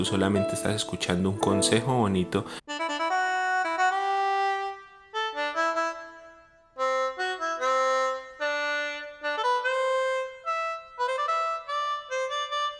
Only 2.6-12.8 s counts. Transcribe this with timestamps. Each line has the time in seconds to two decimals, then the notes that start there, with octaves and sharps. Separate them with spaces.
2.69 D4
2.79 E4
2.89 D4
2.99 E4
3.10 F#4
3.64 E4
3.78 F#4
3.91 G4
5.15 A4
5.35 D4
5.56 E4
5.76 E4
6.79 C4
7.19 F#4
7.40 E4
7.59 C4
8.41 D4
9.24 D4
9.37 A4
9.44 B4
9.64 C5
10.46 E5
10.99 B4
11.08 C5
11.18 D5
11.28 E5
11.69 D5
12.11 C5
12.30 D5
12.51 D5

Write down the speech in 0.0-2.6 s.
solamente estás escuchando un consejo bonito,